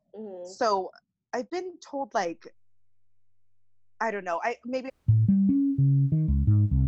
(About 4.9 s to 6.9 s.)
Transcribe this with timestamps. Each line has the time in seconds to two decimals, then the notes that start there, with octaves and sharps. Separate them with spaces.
5.08 A2
5.28 G3
5.49 C#4
5.78 C#3
6.12 D#3
6.28 C#2
6.47 G#2
6.71 C2